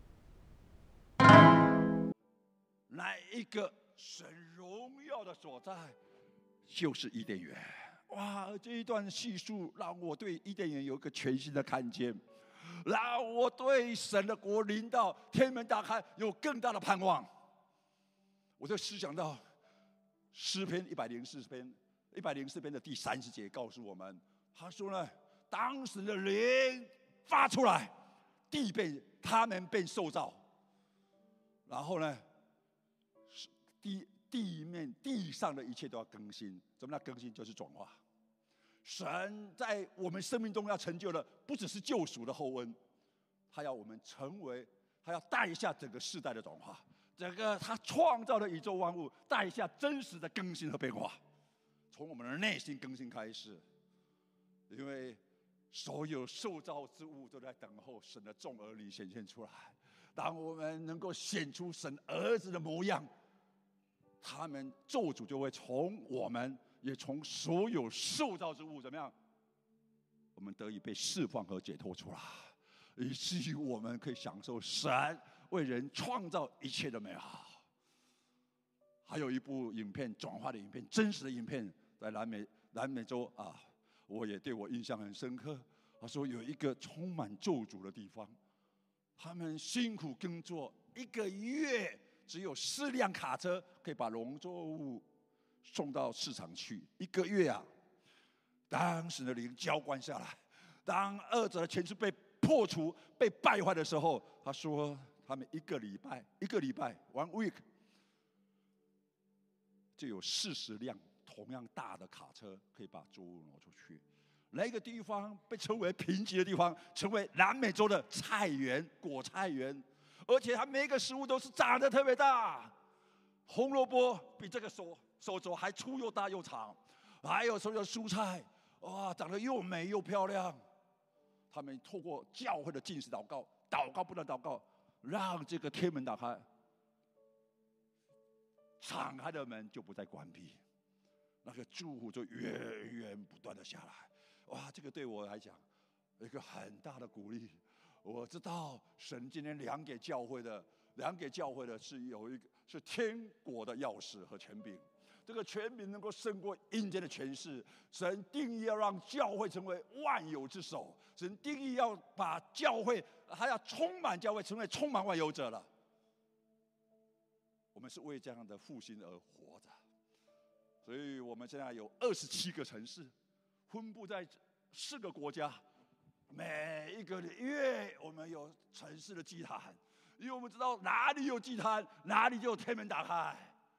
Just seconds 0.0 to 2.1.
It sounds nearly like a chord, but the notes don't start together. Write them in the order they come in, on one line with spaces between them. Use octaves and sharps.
C4 F4 G#3 E4 E3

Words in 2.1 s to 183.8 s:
那一个神荣耀的所在，就是伊甸园。哇！这一段叙述让我对伊甸园有一个全新的看见，让我对神的国临到天门打开有更大的盼望。我就思想到诗篇一百零四篇一百零四篇的第三十节，告诉我们，他说呢。”当时的灵发出来，地被他们被受造，然后呢，地地面地上的一切都要更新。怎么叫更新？就是转化。神在我们生命中要成就的，不只是救赎的后恩，他要我们成为，他要带下整个世代的转化，整个他创造的宇宙万物带下真实的更新和变化，从我们的内心更新开始，因为。所有受造之物都在等候神的众儿女显现出来。当我们能够显出神儿子的模样，他们咒主就会从我们，也从所有受造之物怎么样？我们得以被释放和解脱出来，以至于我们可以享受神为人创造一切的美好。还有一部影片，转化的影片，真实的影片，在南美南美洲啊。我也对我印象很深刻。他说有一个充满咒诅的地方，他们辛苦耕作一个月，只有四辆卡车可以把农作物送到市场去。一个月啊，当时的灵浇灌下来，当二者的权势被破除、被败坏的时候，他说 他们一个礼拜，一个礼拜 （one week） 就有四十辆。同样大的卡车可以把作物挪出去，那个地方被称为贫瘠的地方，成为南美洲的菜园、果菜园，而且它每一个食物都是长得特别大，红萝卜比这个手手肘还粗又大又长，还有所有蔬菜，哇，长得又美又漂亮。他们透过教会的进食祷告，祷告不断祷告，让这个天门打开，敞开的门就不再关闭。那个祝福就源源不断的下来，哇！这个对我来讲，一个很大的鼓励。我知道神今天量给教会的，量给教会的是有一个是天国的钥匙和权柄。这个权柄能够胜过阴间的权势。神定义要让教会成为万有之首。神定义要把教会，还要充满教会，成为充满万有者了。我们是为这样的复兴而活着。所以我们现在有二十七个城市，分布在四个国家。每一个月，我们有城市的祭坛，因为我们知道哪里有祭坛，哪里就有天门打开。